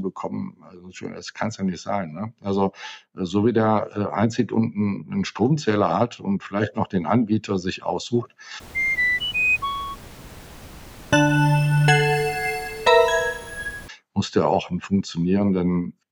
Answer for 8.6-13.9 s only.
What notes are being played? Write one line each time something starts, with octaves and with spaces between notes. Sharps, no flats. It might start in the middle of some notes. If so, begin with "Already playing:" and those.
C7
B6
F#7
D#7
C#6
D3 A5 F#6 E7
A4 F#5 G#6 C7 E7
A#4 B4 E5 A#5 B5
G#6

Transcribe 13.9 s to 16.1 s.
muss der auch einen funktionierenden